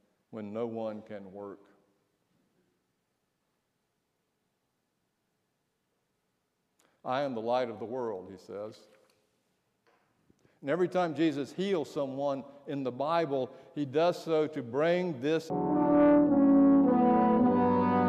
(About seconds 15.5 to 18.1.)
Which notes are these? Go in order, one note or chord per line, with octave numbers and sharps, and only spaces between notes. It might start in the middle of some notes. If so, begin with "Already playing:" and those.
Already playing: E2 D3 F#3
D4
A2 F#3 C#4
B3
G2 F#3 B3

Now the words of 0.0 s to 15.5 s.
when no one can work. I am the light of the world, he says. And every time Jesus heals someone in the Bible, he does so to bring this